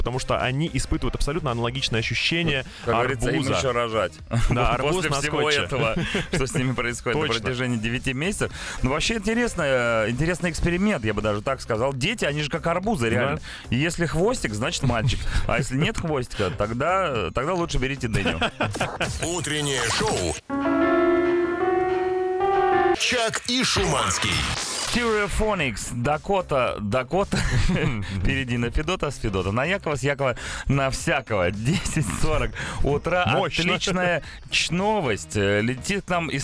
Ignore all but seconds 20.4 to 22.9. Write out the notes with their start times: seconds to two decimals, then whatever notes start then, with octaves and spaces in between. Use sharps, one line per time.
20.50 C#4
20.65 E4
20.81 F4
21.45 F4
21.60 F#4
22.40 G4
22.56 F#4
22.72 F4